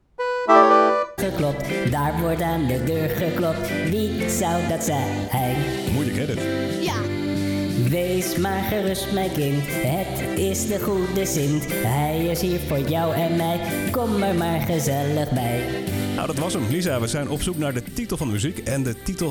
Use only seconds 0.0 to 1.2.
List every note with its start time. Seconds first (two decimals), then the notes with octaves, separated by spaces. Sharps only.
0.19 B4
0.48 A3 E4 G4 E5
0.55 D5
0.62 C#5
0.69 B4 D5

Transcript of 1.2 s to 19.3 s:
geklopt. Daar wordt aan de deur geklopt, wie zou dat zijn? Moeilijk, hè? Dit? Ja. Wees maar gerust, mijn kind, het is de goede Sint. Hij is hier voor jou en mij, kom er maar gezellig bij. Nou, dat was hem. Lisa, we zijn op zoek naar de titel van de muziek en de titel